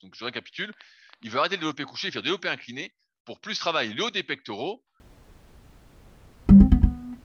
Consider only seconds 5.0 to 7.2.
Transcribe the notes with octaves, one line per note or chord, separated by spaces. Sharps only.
G3
C4
B3
B3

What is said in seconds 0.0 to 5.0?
Donc je récapitule. Il veut arrêter de développer couché et faire développer incliné pour plus travailler le haut des pectoraux